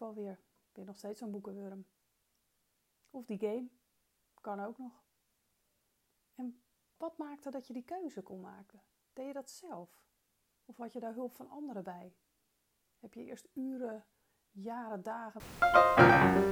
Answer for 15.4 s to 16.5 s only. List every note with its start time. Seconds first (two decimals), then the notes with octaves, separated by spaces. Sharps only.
15.62 F5
15.74 C5 D#5 F5 C6
15.97 G#1 C#2 A#2 F3 G5 F6
16.09 C#2 G5
16.22 F#2
16.36 G3